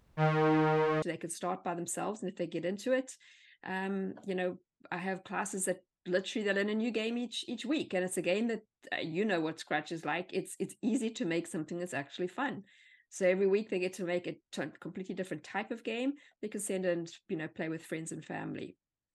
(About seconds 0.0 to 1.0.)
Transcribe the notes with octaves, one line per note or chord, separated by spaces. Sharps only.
D#3